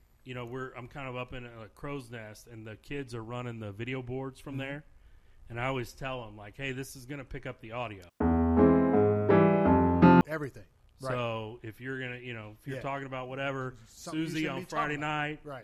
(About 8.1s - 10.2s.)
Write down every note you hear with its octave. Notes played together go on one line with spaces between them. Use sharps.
E2
E3 G#3 C4
G#2
E3 G3
F2
C3 F3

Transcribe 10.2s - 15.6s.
everything. Right. So if you're gonna, you know, if you're Yeah. talking about whatever Something Susie on Friday night, Right.